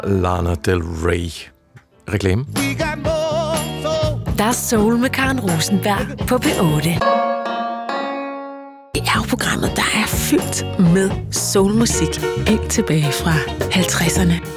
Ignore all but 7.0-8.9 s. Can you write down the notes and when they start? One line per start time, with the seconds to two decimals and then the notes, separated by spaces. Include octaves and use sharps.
7.01 A#3 C#5
7.45 A#3
7.89 C#4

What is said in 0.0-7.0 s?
Lana Del Rey. Reklame. Der er soul med Karen Rosenberg på P8.